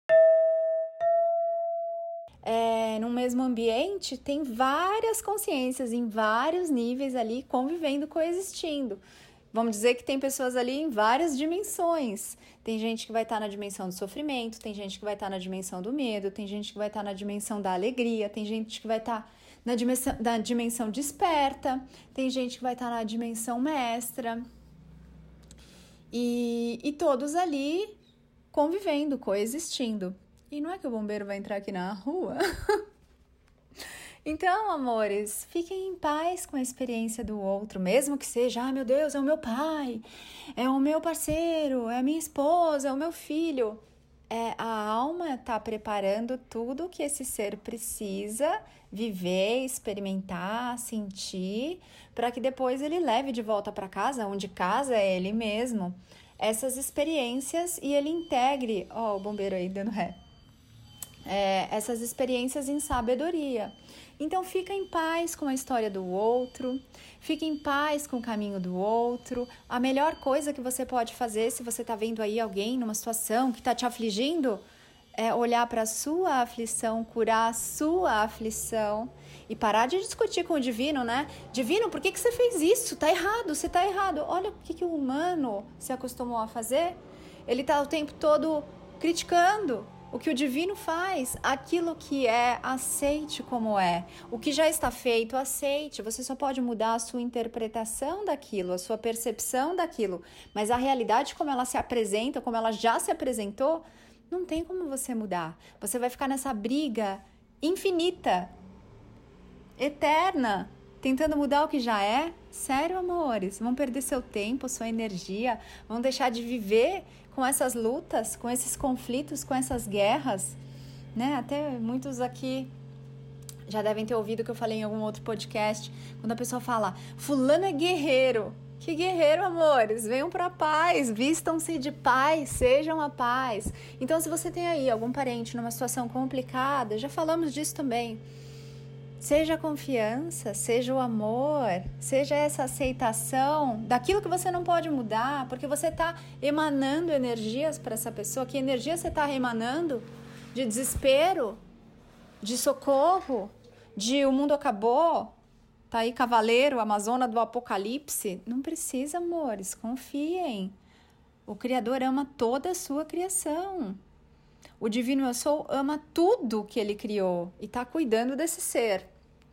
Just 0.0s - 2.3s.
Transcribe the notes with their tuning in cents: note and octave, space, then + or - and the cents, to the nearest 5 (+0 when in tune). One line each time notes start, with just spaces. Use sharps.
E5 -30
E5 +40